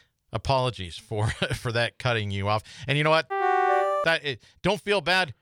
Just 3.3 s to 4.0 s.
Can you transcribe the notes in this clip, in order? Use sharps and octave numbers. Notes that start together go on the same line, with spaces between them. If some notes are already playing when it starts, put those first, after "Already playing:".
Already playing: G4
F#4
D5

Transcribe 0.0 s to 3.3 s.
apologies for for that cutting you off. And you know what?